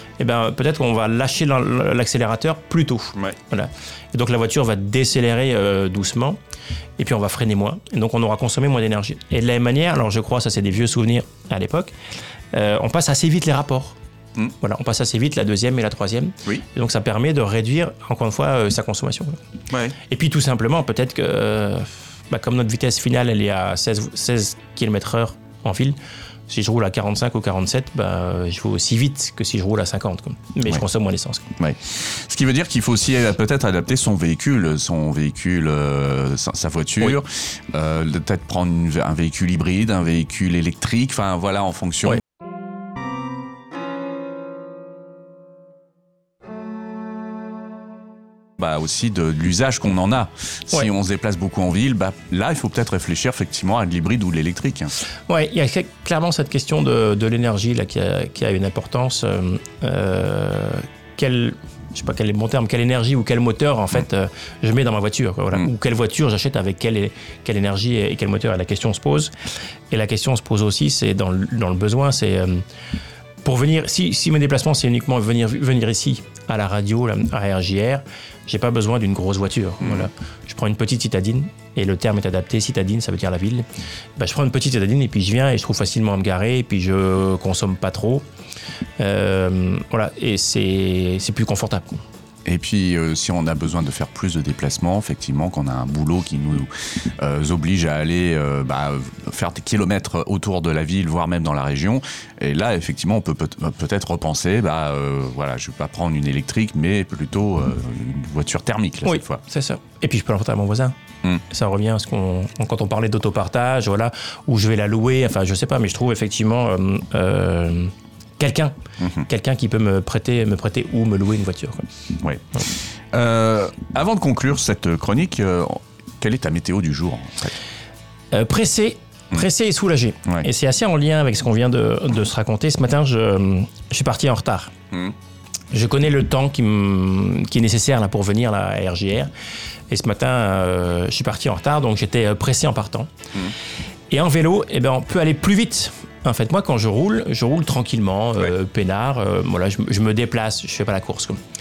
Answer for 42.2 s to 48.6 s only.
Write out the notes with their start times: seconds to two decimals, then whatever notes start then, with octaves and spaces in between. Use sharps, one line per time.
42.41 F3 G3 F4
42.96 C3 B3 C4 A#5 B5 D6
43.71 E3 F3 C#4
46.40 F#3 A3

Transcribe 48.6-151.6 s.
bah, aussi de, de l'usage qu'on en a. Si on se déplace beaucoup en ville, bah, là il faut peut-être réfléchir effectivement à de l'hybride ou l'électrique. Ouais, il y a cl- clairement cette question de, de l'énergie là qui a, qui a une importance. Euh, quelle, je sais pas quel est le bon terme, quelle énergie ou quel moteur en fait euh, je mets dans ma voiture, quoi, voilà. Mm. ou quelle voiture j'achète avec quelle, quelle énergie et quel moteur. Et la question se pose. Et la question se pose aussi, c'est dans, le- dans le besoin, c'est euh, pour venir. Si, si mes déplacements c'est uniquement venir venir ici à la radio, à RJR, j'ai pas besoin d'une grosse voiture. Voilà, je prends une petite citadine. Et le terme est adapté, citadine, ça veut dire la ville. Bah, je prends une petite citadine et puis je viens et je trouve facilement à me garer et puis je consomme pas trop. Euh, voilà, et c'est c'est plus confortable. Et puis, euh, si on a besoin de faire plus de déplacements, effectivement, qu'on a un boulot qui nous euh, oblige à aller euh, bah, faire des kilomètres autour de la ville, voire même dans la région, et là, effectivement, on peut peut- peut-être repenser, bah, voilà, je vais pas prendre une électrique, mais plutôt une voiture thermique, là, Oui, cette fois. c'est ça. Et puis je peux l'emprunter à mon voisin. Mm. Ça revient à ce qu'on quand on parlait d'autopartage, voilà, où je vais la louer. Enfin, je sais pas, mais je trouve effectivement euh, euh, quelqu'un, quelqu'un qui peut me prêter, me prêter ou me louer une voiture. quoi. Oui. Euh, avant de conclure cette chronique, euh, quelle est ta météo du jour en fait? Euh, pressé, pressé et soulagé. Ouais. Et c'est assez en lien avec ce qu'on vient de, de se raconter. Ce matin, je, je suis parti en retard. Mhm. Je connais le temps qui, est nécessaire là, pour venir là, à RJR. Et ce matin, je suis parti en retard, donc j'étais pressé en partant. Et en vélo, eh ben, on peut aller plus vite. En fait, moi, quand je roule, je roule tranquillement, euh, peinard. euh, voilà, je, me- je me déplace, je fais pas la course.